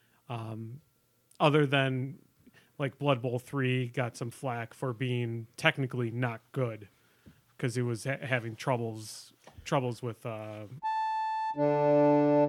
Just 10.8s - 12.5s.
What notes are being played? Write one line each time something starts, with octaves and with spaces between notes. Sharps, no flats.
A5
D3 D4